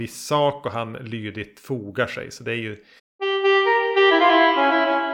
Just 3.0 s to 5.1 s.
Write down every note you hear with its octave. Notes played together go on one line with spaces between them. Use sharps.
G4
G4
A#4
G4
E4
F4
E4
C#4
E4
C#4